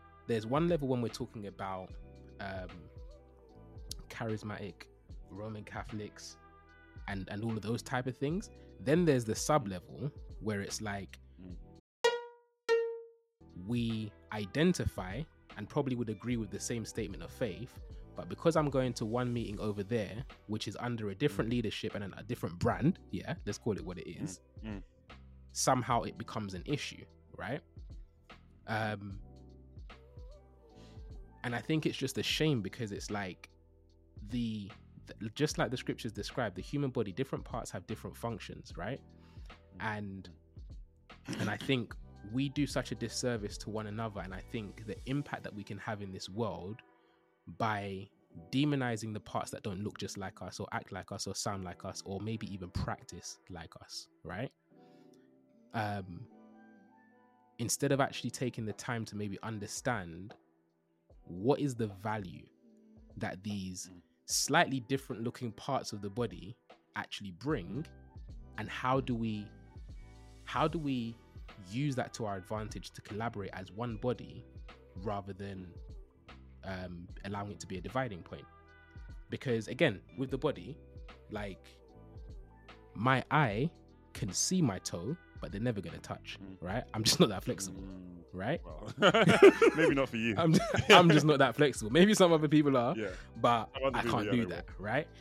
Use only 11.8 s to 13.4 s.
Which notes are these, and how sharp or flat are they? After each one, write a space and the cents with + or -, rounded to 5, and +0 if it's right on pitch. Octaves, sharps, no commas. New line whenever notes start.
A#4 +40
A#4 -20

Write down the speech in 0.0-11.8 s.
there's one level when we're talking about um, charismatic Roman Catholics and and all of those type of things. Then there's the sub level where it's like Mm.